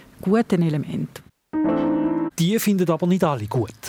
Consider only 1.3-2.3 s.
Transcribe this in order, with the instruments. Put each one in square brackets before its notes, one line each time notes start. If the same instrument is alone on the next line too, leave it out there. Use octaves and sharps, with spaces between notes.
[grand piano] D#4
[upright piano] E3 A3 C4 [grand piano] D4
[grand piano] D#4
E4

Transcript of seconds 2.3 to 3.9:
Die finden aber nicht alle gut.